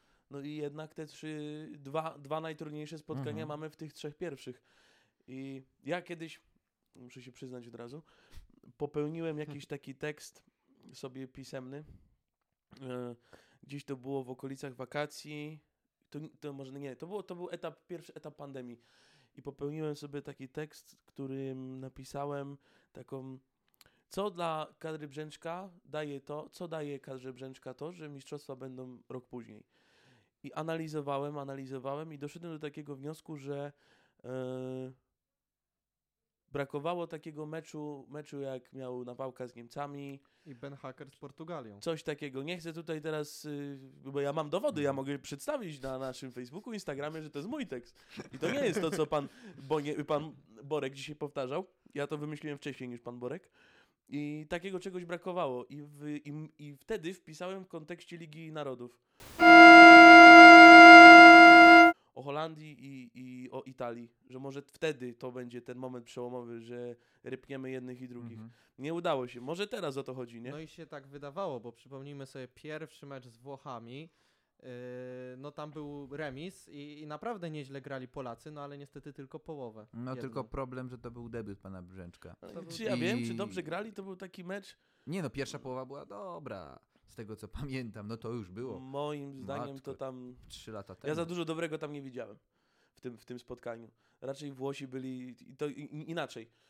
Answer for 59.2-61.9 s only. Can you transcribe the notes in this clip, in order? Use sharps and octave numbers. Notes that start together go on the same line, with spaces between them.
E4 F5